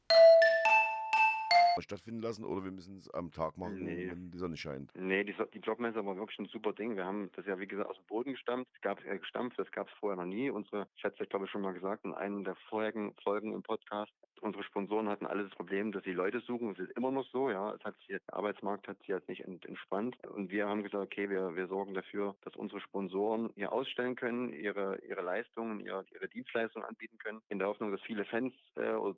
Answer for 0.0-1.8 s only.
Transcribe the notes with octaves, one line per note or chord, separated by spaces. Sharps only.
E5
A6
A5
A5
F5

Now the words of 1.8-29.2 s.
nicht stattfinden lassen? Oder wir müssen es am Tag machen, Nee. wenn die Sonne scheint? Nee, die, die Jobmesse war wirklich ein super Ding. Wir haben das ja, wie gesagt, aus dem Boden gestammt. Es gab äh, gestampft, das gab es vorher noch nie. Unsere, ich hatte es glaube ich, schon mal gesagt in einem der vorigen Folgen im Podcast. Unsere Sponsoren hatten alle das Problem, dass sie Leute suchen. Es ist immer noch so, ja. Es hat sich, der Arbeitsmarkt hat sich jetzt nicht ent, entspannt. Und wir haben gesagt, okay, wir, wir sorgen dafür, dass unsere Sponsoren hier ausstellen können, ihre, ihre Leistungen, ihre, ihre Dienstleistungen anbieten können, in der Hoffnung, dass viele Fans äh, oder